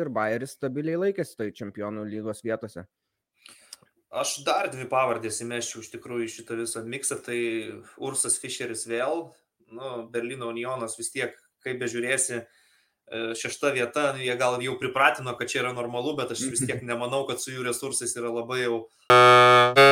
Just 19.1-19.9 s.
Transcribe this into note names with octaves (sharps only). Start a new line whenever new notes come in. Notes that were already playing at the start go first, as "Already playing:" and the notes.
Already playing: B2
C#3